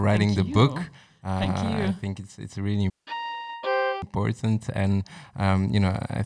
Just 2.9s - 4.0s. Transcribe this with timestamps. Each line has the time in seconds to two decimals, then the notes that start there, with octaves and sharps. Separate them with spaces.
3.07 A#5
3.63 G4 C5